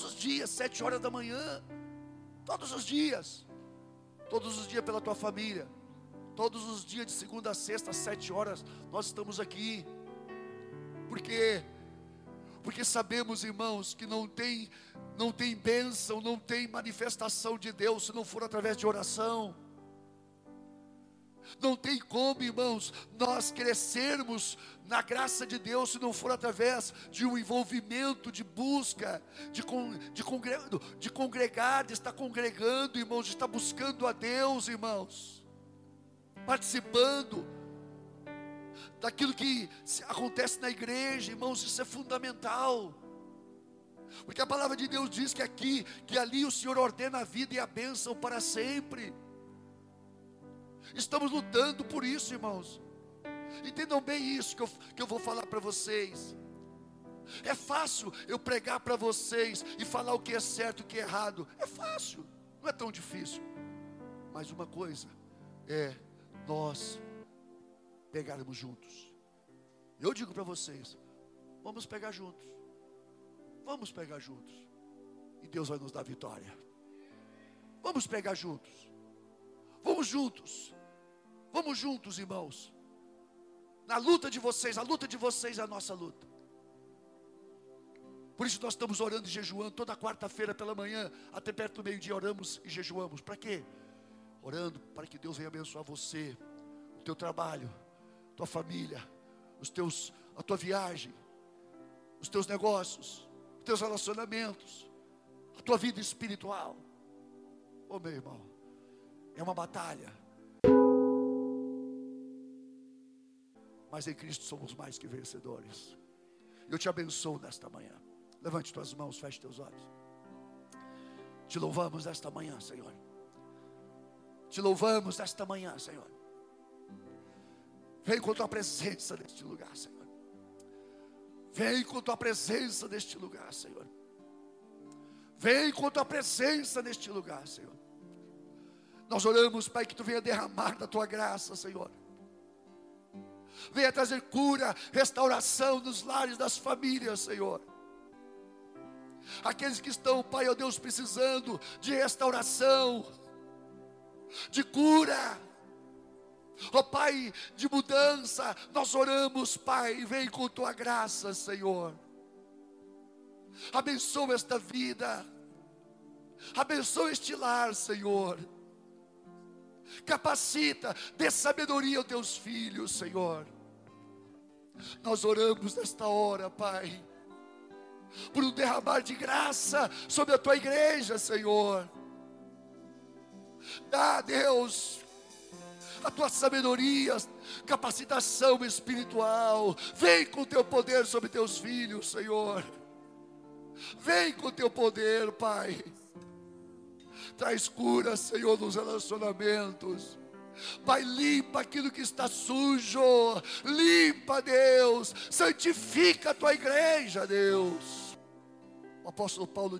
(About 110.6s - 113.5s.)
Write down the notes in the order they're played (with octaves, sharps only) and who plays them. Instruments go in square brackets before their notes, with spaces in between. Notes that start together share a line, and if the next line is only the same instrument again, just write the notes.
[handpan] C4 G#4 B4